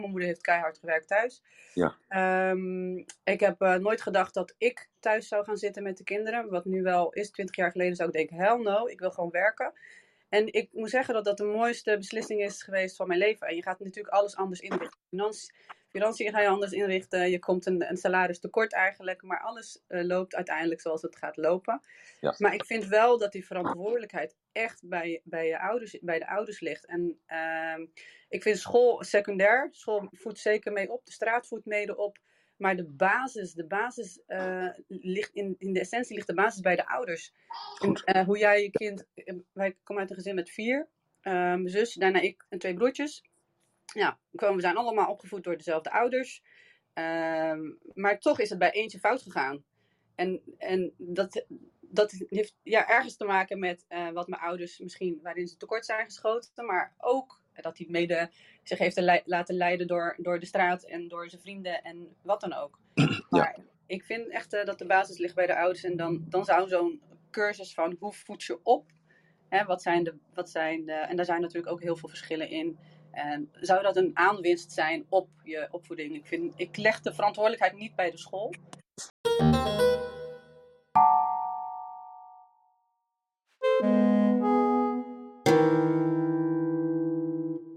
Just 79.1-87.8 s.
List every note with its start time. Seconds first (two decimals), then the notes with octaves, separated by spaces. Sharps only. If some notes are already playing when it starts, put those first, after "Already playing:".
79.25 A#4
79.40 D#2
79.53 C4
79.65 G#3
79.79 B4
80.95 F#5 A5 A#5 D6
83.63 A4 C5
83.82 G#3 B3
84.40 G#4
85.46 D#3 E3